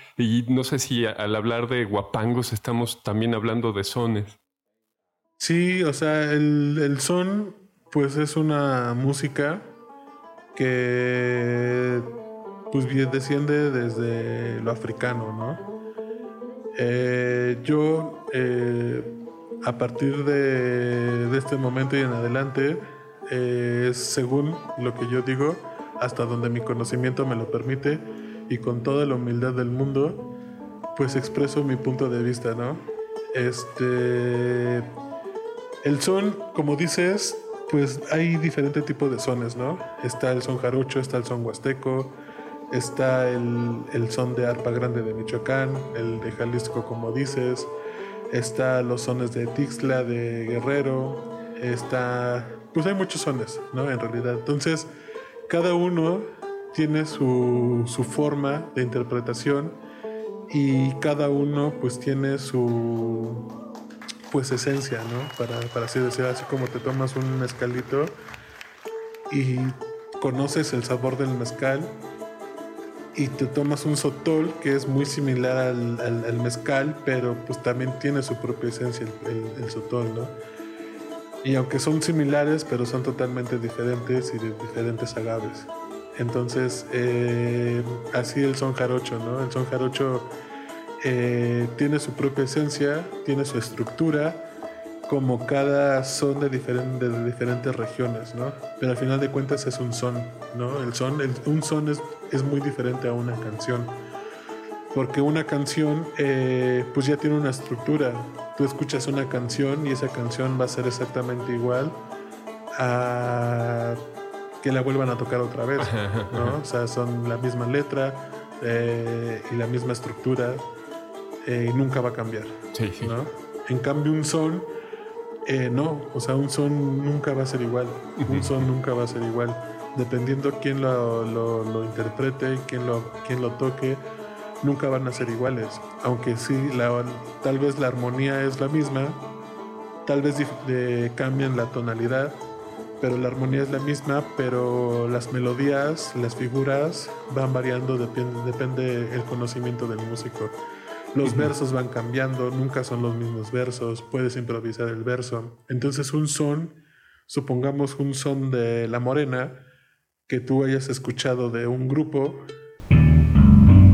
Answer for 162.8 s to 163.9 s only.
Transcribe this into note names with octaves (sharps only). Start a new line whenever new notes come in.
D#2 A#2 C#3
F#1 C#2
A#1 F#2 B3 D4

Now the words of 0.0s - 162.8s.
y no sé si al hablar de guapangos estamos también hablando de sones. Sí, o sea, el, el son, pues es una música que pues bien desciende desde lo africano, ¿no? Eh, yo, eh, a partir de, de, este momento y en adelante, eh, según lo que yo digo, hasta donde mi conocimiento me lo permite y con toda la humildad del mundo, pues expreso mi punto de vista, ¿no? Este. El son, como dices, pues hay diferentes tipos de sones, ¿no? Está el son jarocho, está el son huasteco, está el, son de arpa grande de Michoacán, el de Jalisco, como dices, está los sones de Tixla, de Guerrero, está... Pues hay muchos sones, ¿no? En realidad. Entonces, cada uno tiene su, su forma de interpretación y cada uno pues tiene su pues esencia, ¿no? Para, para así decir, así como te tomas un mezcalito y conoces el sabor del mezcal y te tomas un sotol que es muy similar al, mezcal, pero pues también tiene su propia esencia el, sotol, ¿no? Y aunque son similares, pero son totalmente diferentes y de diferentes agaves. Entonces, eh, así el son jarocho, ¿no? El son jarocho eh, tiene su propia esencia, tiene su estructura, como cada son de, de diferentes regiones, ¿no? Pero al final de cuentas es un son, ¿no? El son, un son es, es, muy diferente a una canción. Porque una canción, eh, pues ya tiene una estructura. Tú escuchas una canción y esa canción va a ser exactamente igual a que la vuelvan a tocar otra vez, ¿no? O sea, son la misma letra eh, y la misma estructura eh, y nunca va a cambiar. Sí, sí. ¿no? En cambio, un son, eh, no, o sea, un son nunca va a ser igual. Un son nunca va a ser igual. Dependiendo quién lo, lo, interprete, quién lo, quién lo toque, nunca van a ser iguales. Aunque sí, la, tal vez la armonía es la misma, tal vez cambian la tonalidad, pero la armonía es la misma, pero las melodías, las figuras van variando, depende, depende el conocimiento del músico. Los versos van cambiando, nunca son los mismos versos, puedes improvisar el verso. Entonces un son, supongamos un son de La Morena, que tú hayas escuchado de un grupo,